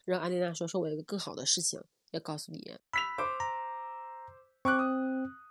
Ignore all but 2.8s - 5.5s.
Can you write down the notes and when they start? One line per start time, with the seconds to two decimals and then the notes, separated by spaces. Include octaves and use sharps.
2.93 B5 E6 B6 F7
3.18 C5 D6
3.40 A#5
4.65 C4 C#6 D6 F#6
4.79 D#6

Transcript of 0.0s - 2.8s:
然后安丽娜说，说我有一个更好的事情要告诉你。